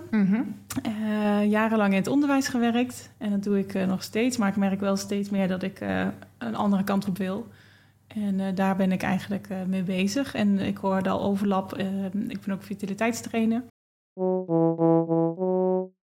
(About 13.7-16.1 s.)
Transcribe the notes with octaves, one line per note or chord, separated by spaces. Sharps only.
F#3
E3
E3
E3
F#3